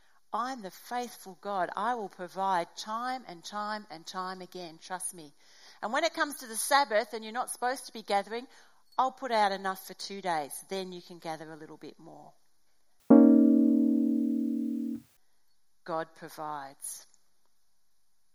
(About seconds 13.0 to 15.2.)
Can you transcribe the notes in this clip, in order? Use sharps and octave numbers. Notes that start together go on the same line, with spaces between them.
A#3 C#4 D#4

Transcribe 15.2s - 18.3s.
God provides.